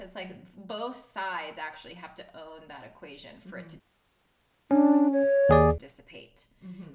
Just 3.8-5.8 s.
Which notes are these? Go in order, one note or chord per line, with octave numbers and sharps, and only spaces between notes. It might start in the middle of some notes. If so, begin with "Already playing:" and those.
C#4 D4
C#5
D#2 G#4 D5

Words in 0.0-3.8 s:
It's like both sides actually have to own that equation for it to mm-hmm.